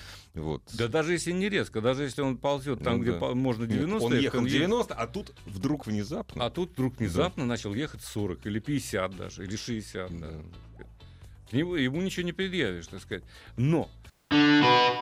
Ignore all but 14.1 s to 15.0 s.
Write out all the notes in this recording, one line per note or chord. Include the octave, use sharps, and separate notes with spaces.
D3
F#4 B4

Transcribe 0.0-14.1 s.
Вот. Да даже если не резко, даже если он ползет там, Ну где да. можно Нет, 90, он ехать, ехал едет 90, а тут вдруг внезапно. А тут вдруг внезапно начал ехать 40 или 50 даже, или 60. да. К нему, ему ничего не предъявишь, так сказать. Но